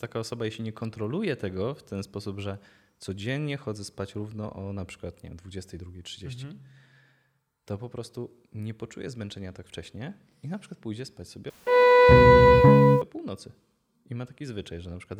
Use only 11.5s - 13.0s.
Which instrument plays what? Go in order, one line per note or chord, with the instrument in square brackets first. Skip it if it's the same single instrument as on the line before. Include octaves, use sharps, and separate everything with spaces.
[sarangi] B4
[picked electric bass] D#1 C2 B2
C#3 G#3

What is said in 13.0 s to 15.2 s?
o północy. I ma taki zwyczaj, że na przykład